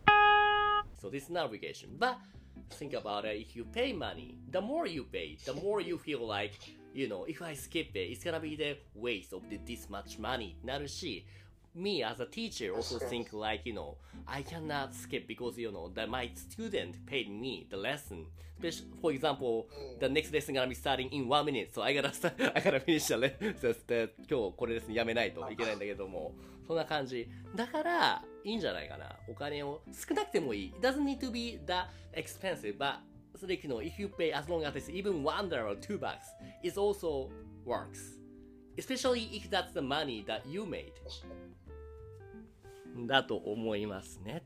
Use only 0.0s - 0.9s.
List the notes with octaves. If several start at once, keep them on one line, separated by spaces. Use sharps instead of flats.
G#4